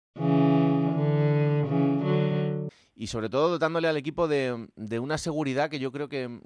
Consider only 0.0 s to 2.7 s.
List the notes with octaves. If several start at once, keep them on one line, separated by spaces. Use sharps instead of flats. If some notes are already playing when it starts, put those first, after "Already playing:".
C#3 E3
D3
C#3 E3
D3 F#3